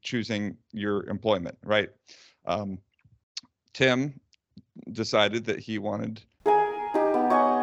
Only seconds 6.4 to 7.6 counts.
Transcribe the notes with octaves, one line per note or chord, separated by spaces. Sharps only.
G#4 A#4 G#5
D#4 G4
B3
C#5 D#5 F#5 G#5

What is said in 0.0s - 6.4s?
choosing your employment, right? Um, Tim decided that he wanted